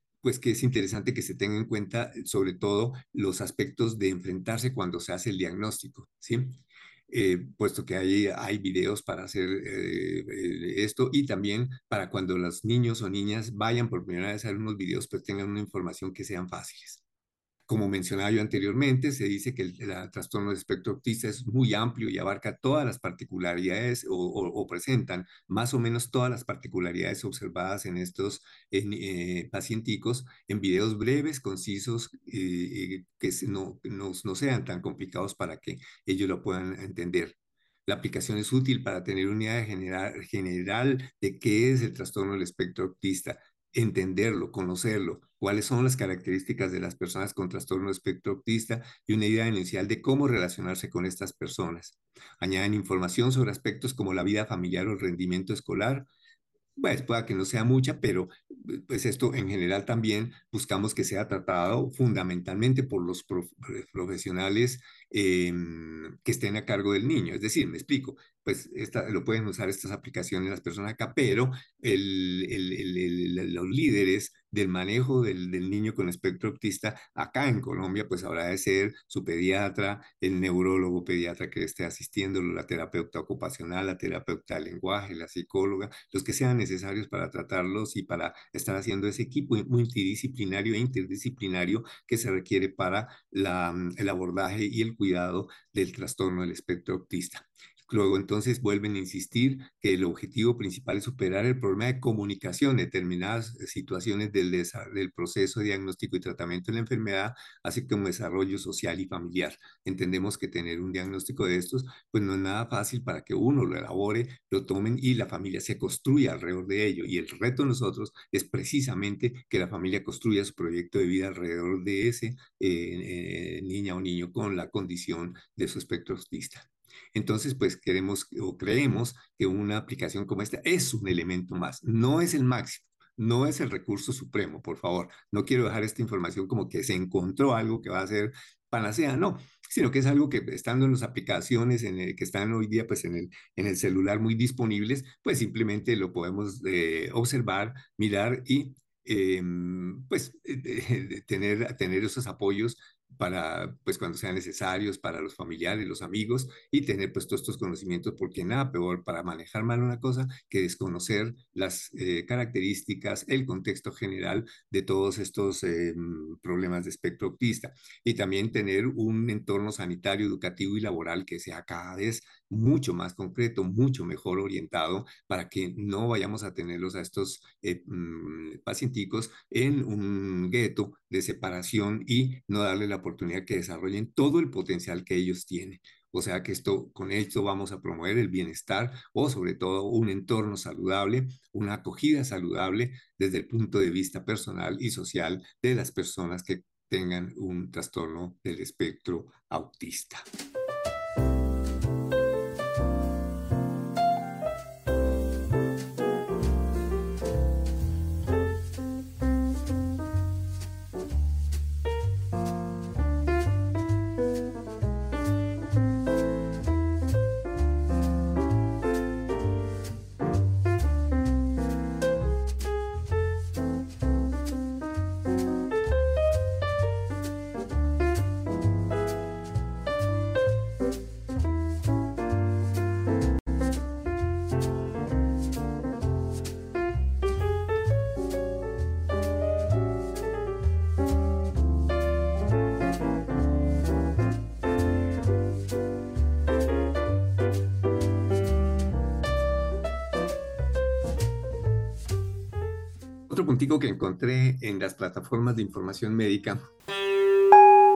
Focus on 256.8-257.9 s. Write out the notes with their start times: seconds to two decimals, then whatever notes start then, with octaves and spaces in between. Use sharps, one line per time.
256.88 G3
257.52 G#5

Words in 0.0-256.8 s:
pues que es interesante que se tenga en cuenta sobre todo los aspectos de enfrentarse cuando se hace el diagnóstico, ¿sí? Eh, puesto que hay, hay videos para hacer eh, eh, esto y también para cuando los niños o niñas vayan por primera vez a ver unos videos, pues tengan una información que sean fáciles. Como mencionaba yo anteriormente, se dice que el, trastorno de espectro autista es muy amplio y abarca todas las particularidades o, presentan más o menos todas las particularidades observadas en estos eh, pacienticos en videos breves, concisos, eh, que no, no, no sean tan complicados para que ellos lo puedan entender. La aplicación es útil para tener una idea general, general de qué es el trastorno del espectro autista, entenderlo, conocerlo, cuáles son las características de las personas con trastorno espectro autista y una idea inicial de cómo relacionarse con estas personas. Añaden información sobre aspectos como la vida familiar o el rendimiento escolar, pues pueda que no sea mucha, pero pues esto en general también buscamos que sea tratado fundamentalmente por los profesionales em, que estén a cargo del niño. Es decir, me explico, pues esta, lo pueden usar estas aplicaciones las personas acá, pero el, el, los líderes del manejo del, del, niño con espectro autista acá en Colombia, pues habrá de ser su pediatra, el neurólogo pediatra que esté asistiendo, la terapeuta ocupacional, la terapeuta del lenguaje, la psicóloga, los que sean necesarios para tratarlos y para estar haciendo ese equipo multidisciplinario e interdisciplinario que se requiere para la, el abordaje y el cuidado del trastorno del espectro autista. Luego entonces vuelven a insistir que el objetivo principal es superar el problema de comunicación, determinadas situaciones del, del proceso de diagnóstico y tratamiento de la enfermedad, así como desarrollo social y familiar. Entendemos que tener un diagnóstico de estos, pues no es nada fácil para que uno lo elabore, lo tomen y la familia se construya alrededor de ello. Y el reto de nosotros es precisamente que la familia construya su proyecto de vida alrededor de ese eh, eh, niña o niño con la condición de su espectro autista. Entonces, pues queremos o creemos que una aplicación como esta es un elemento más, no es el máximo. No es el recurso supremo, por favor. No quiero dejar esta información como que se encontró algo que va a ser panacea, no, sino que es algo que estando en las aplicaciones en el, que están hoy día pues en el, en el celular muy disponibles, pues simplemente lo podemos eh, observar, mirar y em, pues tener, tener esos apoyos para, pues, cuando sean necesarios, para los familiares, los amigos, y tener, pues, todos estos conocimientos, porque nada peor para manejar mal una cosa que desconocer las eh, características, el contexto general de todos estos eh, problemas de espectro autista. Y también tener un entorno sanitario, educativo y laboral que sea cada vez mucho más concreto, mucho mejor orientado para que no vayamos a tenerlos a estos eh, mm, en un gueto de separación y no darle la oportunidad que desarrollen todo el potencial que ellos tienen. O sea que esto, con esto vamos a promover el bienestar o sobre todo un entorno saludable, una acogida saludable desde el punto de vista personal y social de las personas que tengan un trastorno del espectro autista. Que encontré en las plataformas de información médica